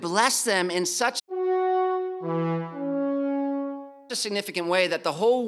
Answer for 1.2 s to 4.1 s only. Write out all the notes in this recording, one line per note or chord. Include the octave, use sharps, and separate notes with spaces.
F#4
E3
C#4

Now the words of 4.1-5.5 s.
a significant way that the whole